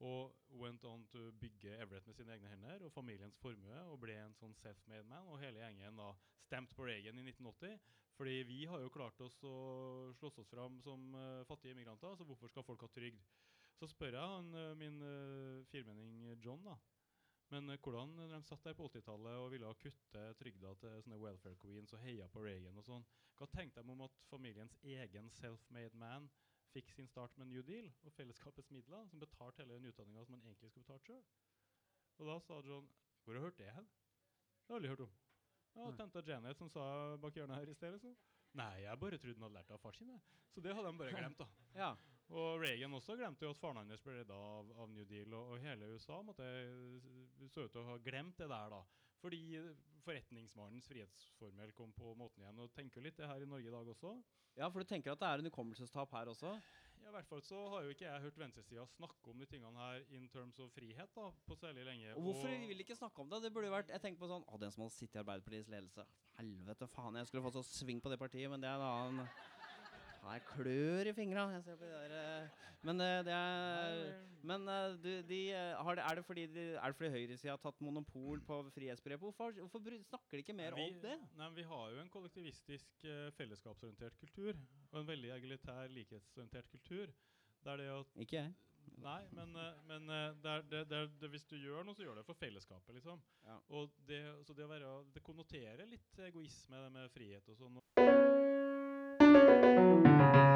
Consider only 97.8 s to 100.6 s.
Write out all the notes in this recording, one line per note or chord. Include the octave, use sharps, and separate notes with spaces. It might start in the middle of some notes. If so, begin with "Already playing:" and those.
B3
C#4
D4
C#4
B3
B3
F#3
E3
D3
C#3
C#3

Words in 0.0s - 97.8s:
Og went on to bygge Everett med sine egne hender og familiens formue og ble en sånn self-made man. Og hele gjengen da stemte på Reagan i 1980. Fordi vi har jo klart oss å slåss oss fram som uh, fattige immigranter, så hvorfor skal folk ha trygd? Så spør jeg han, uh, min firmenning John, da. Men eh, hvordan når de satt der på 80-tallet og ville kutte trygda til sånne welfare queens og heia på Reagan og sånn, hva tenkte de om at familiens egen self-made man fikk sin start med New Deal og fellesskapets midler, som betalte hele den utdanninga som man egentlig skulle betalt sjøl? Og da sa John Hvor har du hørt det hen? Det har jeg aldri hørt om. Ja, Nei. Tanta Janet som sa bak hjørnet her i sted. Liksom. Nei, jeg bare trodde han hadde lært det av far sin. Så det hadde de bare glemt. da. Ja. Og Reagan også glemte jo at faren hans ble redda av, av New Deal. Og, og hele USA måtte, så ut til å ha glemt det der, da. Fordi forretningsmannens frihetsformel kom på måten igjen. Og tenker litt det her i Norge i dag også. ja, for du tenker at det er en hukommelsestap her også? Ja, I hvert fall så har jo ikke jeg hørt venstresida snakke om de tingene her in terms of frihet da, på særlig lenge. Og hvorfor vil de ikke snakke om det? Det burde jo vært Jeg tenker på sånn Å, den som hadde sittet i Arbeiderpartiets ledelse. Helvete faen, jeg skulle fått så sving på det partiet, men det er en annen Nei, klør i fingra. Jeg ser på de der eh, Men eh, det er Men eh, du, de, har det, er, det fordi de, er det fordi høyresida har tatt monopol på frihetsbrev? Hvorfor, hvorfor snakker de ikke mer vi, om det? Nei, Vi har jo en kollektivistisk fellesskapsorientert kultur. Og en veldig egalitær, likhetsorientert kultur. Der det at Ikke jeg. Nei, men, eh, men eh, det er, det, det er, hvis du gjør noe, så gjør det for fellesskapet, liksom. Ja. Og det, så det, å være, det konnoterer litt egoisme, det med frihet og sånn.